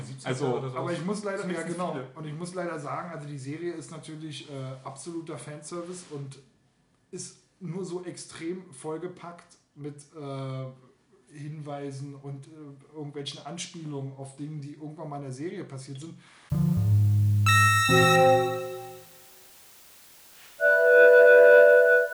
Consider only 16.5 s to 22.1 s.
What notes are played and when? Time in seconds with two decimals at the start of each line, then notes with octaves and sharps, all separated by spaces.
16.52 D3 F3
16.77 G#2
17.46 E6 A#6
17.89 A#2 E3 C4 F#4 C5 G5
20.60 B4 D5 E5 F#6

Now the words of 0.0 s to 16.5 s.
Also, oder aber ich muss leider, ja genau, viele. und ich muss leider sagen, also die Serie ist natürlich äh, absoluter Fanservice und ist nur so extrem vollgepackt mit äh, Hinweisen und äh, irgendwelchen Anspielungen auf Dinge, die irgendwann mal in der Serie passiert sind